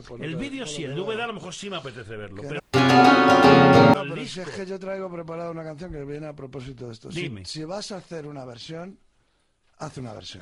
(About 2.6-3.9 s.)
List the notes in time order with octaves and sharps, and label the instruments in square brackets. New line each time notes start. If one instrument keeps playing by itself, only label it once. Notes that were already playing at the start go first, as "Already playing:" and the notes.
[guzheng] C3 C#4 F4 B4 G#5
B3 F#4 A4 D5 F5 G#5
B3 C#4 D#4 F4 F#4
G3 F4
F2 C#3 A#3 C4 C#4
A#2 D#3 A#3 A#4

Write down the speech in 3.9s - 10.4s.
no, el pero disco... si es que yo traigo preparada una canción que viene a propósito de esto. Si- Dime. Si, vas a hacer una versión, haz una versión.